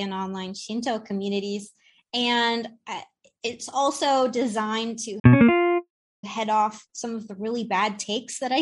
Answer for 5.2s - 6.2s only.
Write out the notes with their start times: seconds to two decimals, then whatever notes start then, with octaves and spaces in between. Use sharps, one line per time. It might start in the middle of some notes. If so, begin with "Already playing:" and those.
5.25 B2
5.33 C#4
5.41 A#3
5.48 F4